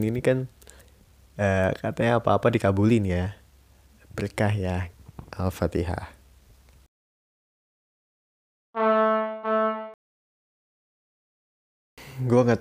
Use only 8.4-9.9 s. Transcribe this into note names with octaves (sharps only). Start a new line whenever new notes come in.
A3
A3